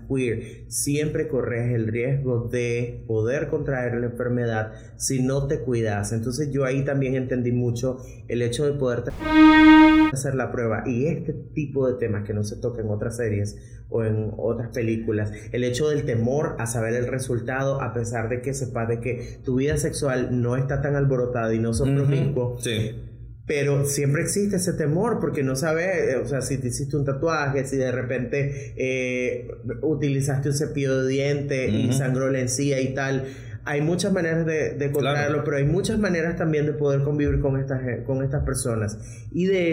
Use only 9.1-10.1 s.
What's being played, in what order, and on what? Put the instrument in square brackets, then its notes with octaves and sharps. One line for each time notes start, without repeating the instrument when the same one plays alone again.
[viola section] D#4